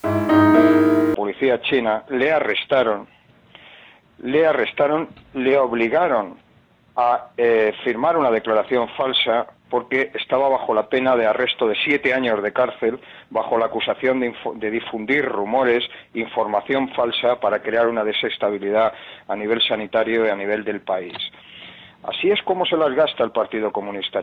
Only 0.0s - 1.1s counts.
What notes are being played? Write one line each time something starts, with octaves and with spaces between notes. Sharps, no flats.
G#2 E4
G#2 D#4
A#3 E4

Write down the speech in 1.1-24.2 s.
policía china, le arrestaron, le arrestaron, le obligaron a eh, firmar una declaración falsa porque estaba bajo la pena de arresto de siete años de cárcel bajo la acusación de, difundir rumores, información falsa para crear una desestabilidad a nivel sanitario y a nivel del país. Así es como se las gasta el Partido Comunista